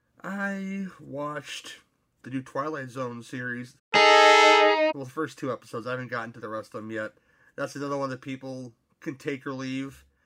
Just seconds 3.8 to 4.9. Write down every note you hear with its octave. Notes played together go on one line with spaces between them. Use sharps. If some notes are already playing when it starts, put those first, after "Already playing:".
D#4 G#4 A4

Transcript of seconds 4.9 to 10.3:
Well, the first two episodes. I haven't gotten to the rest of them yet. That's another one that people can take or leave.